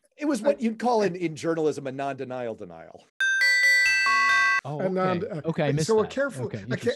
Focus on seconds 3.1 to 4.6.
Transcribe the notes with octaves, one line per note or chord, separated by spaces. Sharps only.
G6
B6
B6
E7
C#6
G6